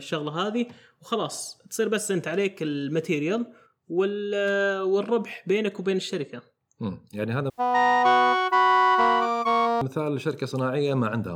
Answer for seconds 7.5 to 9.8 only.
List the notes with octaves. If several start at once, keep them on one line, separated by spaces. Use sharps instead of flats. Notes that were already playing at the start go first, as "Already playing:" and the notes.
B3
A#5
F#4 C#6
F#4 B5
A#3 B5
D6
A#3 C#6